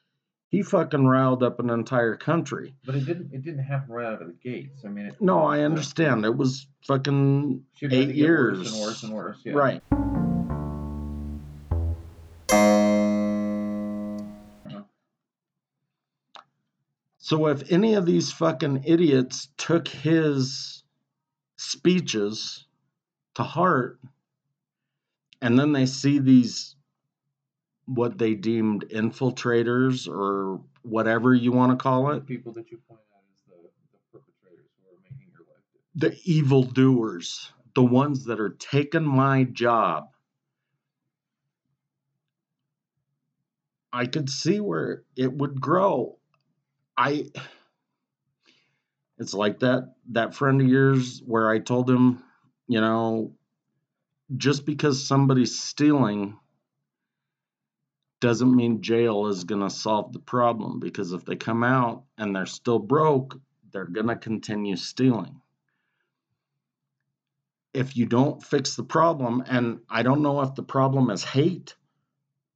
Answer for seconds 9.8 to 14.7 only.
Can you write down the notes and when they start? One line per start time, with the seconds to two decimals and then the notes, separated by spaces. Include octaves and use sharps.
9.92 A#1 G#2 C#4 D4
10.16 E1 D3 F3 A#3
10.50 D2
11.71 E2
12.49 G#2 C5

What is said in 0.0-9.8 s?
He fucking riled up an entire country. But it didn't. It didn't happen right out of the gates. I mean, it, No, I understand. It was fucking Shit had to eight get worse years. and worse and worse. Yeah, Right.